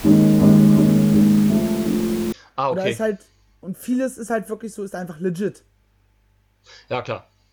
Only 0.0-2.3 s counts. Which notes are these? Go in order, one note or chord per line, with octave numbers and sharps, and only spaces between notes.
D#2 D#3 G#3 C#4
D#2 D#3 G#3 C#4
D#2 D#3 G#3 C#4
D#2 D#3 G#3 C#4
F3 A3 C#4
F3 A3 C#4